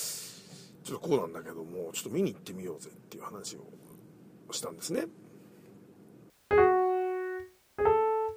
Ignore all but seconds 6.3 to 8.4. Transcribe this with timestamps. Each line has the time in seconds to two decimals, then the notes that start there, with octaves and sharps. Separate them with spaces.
6.51 G#4
6.58 F#4
7.78 G#4
7.85 A4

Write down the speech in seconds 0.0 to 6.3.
ちょっとこうなんだけどもちょっと見に行ってみようぜっていう話をしたんですね。